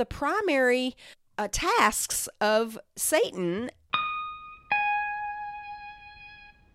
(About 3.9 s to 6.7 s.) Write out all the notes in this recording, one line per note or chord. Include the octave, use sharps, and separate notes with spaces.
D#6
G#5